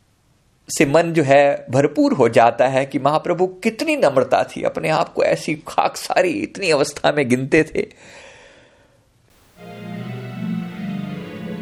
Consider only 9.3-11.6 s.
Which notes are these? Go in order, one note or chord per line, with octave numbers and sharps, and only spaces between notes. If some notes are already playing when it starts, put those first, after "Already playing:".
A#2 F3 G#3 D#5 F5
B2 G3 E5 F#5
A#2 F3 A3
G2 D3 G3 D#5 F5
A2 F3 G#3 B4 C#5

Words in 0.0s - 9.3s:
से मन जो है भरपूर हो जाता है कि महाप्रभु कितनी नम्रता थी, अपने आप को ऐसी खाक सारी इतनी अवस्था में गिनते थे।